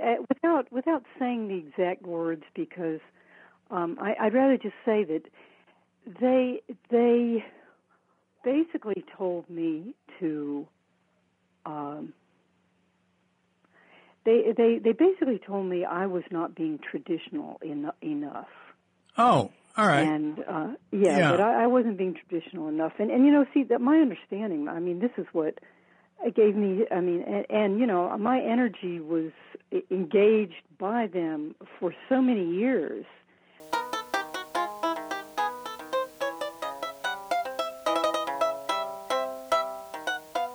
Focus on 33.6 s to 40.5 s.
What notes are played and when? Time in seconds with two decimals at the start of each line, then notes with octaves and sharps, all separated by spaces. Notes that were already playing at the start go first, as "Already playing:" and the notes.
Already playing: D#3
33.73 B3 A#4
33.93 A4
34.14 D#3 G4
34.34 F#4
34.55 G#3 F4
34.83 E4
34.96 D#3
35.11 G4
35.38 B3 G#4
35.66 A4
35.79 D#3
35.93 C5
36.21 E3 C#5
36.41 D5
36.62 C#3 D#5
36.83 E5
37.04 G3 F#5
37.31 F5
37.45 C4
37.59 E5
37.86 E3 D#5
37.96 E5
38.04 D#5
38.14 D#5
38.27 C#3
38.41 E5
38.69 G3 E5
39.10 C4 E5
39.52 G3 E5
39.94 D#3
40.07 F#5
40.35 B3 F5